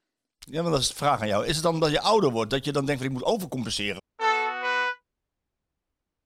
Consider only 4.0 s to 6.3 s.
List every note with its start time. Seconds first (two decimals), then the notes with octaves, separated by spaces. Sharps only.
4.19 B3 F#4 A4
4.60 B4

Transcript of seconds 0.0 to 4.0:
Ja, maar dat is de vraag aan jou. Is het dan omdat je ouder wordt dat je dan denkt van ik moet overcompenseren